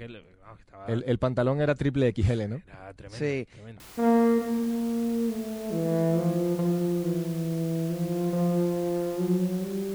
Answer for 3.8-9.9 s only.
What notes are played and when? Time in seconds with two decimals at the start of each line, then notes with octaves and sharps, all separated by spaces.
3.98 A#3
4.42 A#3
5.29 A3
5.72 E3
6.16 F3
6.59 F3
7.02 E3
7.90 F3
8.33 F3
9.20 F#3
9.63 G3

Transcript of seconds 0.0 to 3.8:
Que, vamos, estaba- El, el pantalón era triple XL, ¿no? era tremendo, Sí, tremendo.